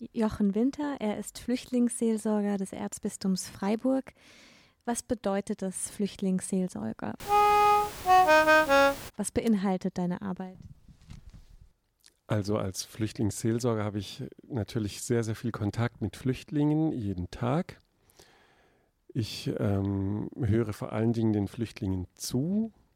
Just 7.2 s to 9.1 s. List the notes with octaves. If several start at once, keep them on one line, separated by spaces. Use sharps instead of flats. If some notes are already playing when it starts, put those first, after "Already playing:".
G#4
F#4
D#4
D#4
C#4